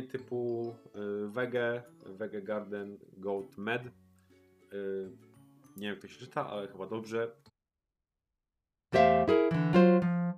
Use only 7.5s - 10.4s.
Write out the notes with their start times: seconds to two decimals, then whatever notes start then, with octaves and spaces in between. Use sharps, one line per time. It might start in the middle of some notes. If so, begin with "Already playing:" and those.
8.92 E2 A3 G4 C5 E5 F5
9.28 E4 G#4 A#4
9.51 D3 E3
9.73 F#3 F4 C5
10.02 F3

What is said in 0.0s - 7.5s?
typu wege, wege garden goat med. Nie wiem jak to się czyta, ale chyba dobrze